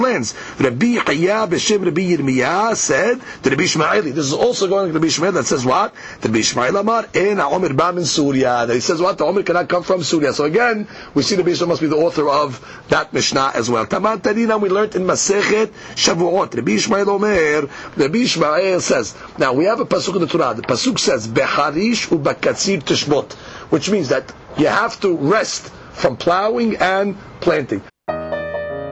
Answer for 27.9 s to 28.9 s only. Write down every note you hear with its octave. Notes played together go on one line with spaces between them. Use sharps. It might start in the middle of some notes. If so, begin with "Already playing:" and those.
E2 D#5
D5
E2
D5
C#3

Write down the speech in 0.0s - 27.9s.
lands. Rabbi Chaya b'shem Rabbi Yirmiyah said to Rabbi Ishmaeli, this is also going to Rabbi Ishmael that says what? To Rabbi Ishmael Amar, en ha'omer ba min Surya. That he says what? The Omer cannot come from Surya. So again, we see Rabbi Ishmael must be the author of that Mishnah as well. Taman Tanina, we learned in Masechet Shavuot. Rabbi Ishmael Omer, Rabbi Ishmael says, now we have a Pasuk in the Torah. The Pasuk says, Becharish u'bakatzir tishbot, which means that you have to rest from plowing and planting.